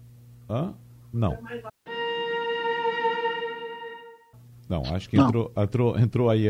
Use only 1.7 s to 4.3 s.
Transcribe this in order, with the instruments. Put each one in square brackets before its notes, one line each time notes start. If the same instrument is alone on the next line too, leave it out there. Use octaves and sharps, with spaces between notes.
[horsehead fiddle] A#4 A#5